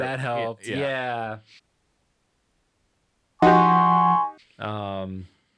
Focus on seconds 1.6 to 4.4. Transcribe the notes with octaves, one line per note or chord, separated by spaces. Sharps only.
F3 D#4 F#4 G4 F#5 G#5 C6 C#6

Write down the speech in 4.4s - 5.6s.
Yeah. Um,